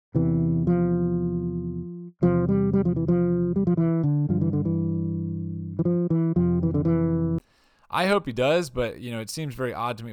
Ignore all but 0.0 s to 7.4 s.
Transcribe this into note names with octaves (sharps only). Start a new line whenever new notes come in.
E2 C3 E3
F3
E2 C3 F3
G3
G3
F3
E3
F3
G3
F3
E3
D3
G2 D3 F3
E3
D3
E3
E3
F3
E3
F2 C3 F3
E3
D3
E3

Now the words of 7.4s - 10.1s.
I hope he does, but you know, it seems very odd to me.